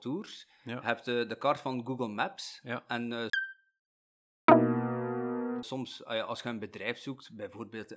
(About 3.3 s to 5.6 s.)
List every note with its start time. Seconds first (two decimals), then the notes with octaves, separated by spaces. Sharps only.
3.33 G6
4.48 B2 A#3 D#4 E4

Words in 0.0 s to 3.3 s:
tours. Ja. Je hebt uh, de kaart van Google Maps. En